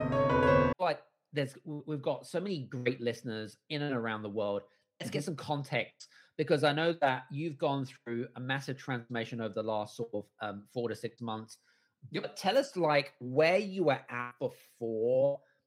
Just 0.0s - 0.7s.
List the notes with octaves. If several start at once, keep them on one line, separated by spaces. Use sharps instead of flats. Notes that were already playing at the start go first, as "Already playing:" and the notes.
Already playing: G1 C3 D#5
G1 C#5
F2 B4
C#5
G1 C5